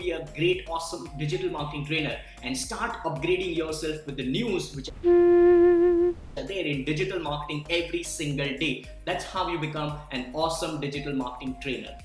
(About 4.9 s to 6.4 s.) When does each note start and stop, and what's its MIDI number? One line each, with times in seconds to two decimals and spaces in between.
5.04 6.09 65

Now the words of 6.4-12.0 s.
are there in digital marketing every single day. That's how you become an awesome digital marketing trainer.